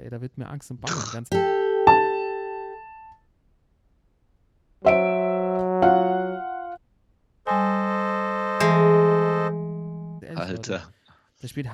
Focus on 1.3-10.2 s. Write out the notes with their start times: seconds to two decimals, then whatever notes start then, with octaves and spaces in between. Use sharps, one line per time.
1.32 G4 A4
1.87 A5
4.85 F#3 C5 E5 D7
5.82 F4 F5 F#5
7.47 G3 A4 C5 D#5 G#5
8.60 E3 G#3